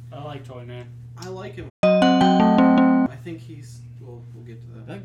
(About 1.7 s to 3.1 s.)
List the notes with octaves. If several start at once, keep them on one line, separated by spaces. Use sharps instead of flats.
F#3 D#5
C4 F#5
F#3 G5
A3
C4
C4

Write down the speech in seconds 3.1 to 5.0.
I think he's. Well, we'll get to that.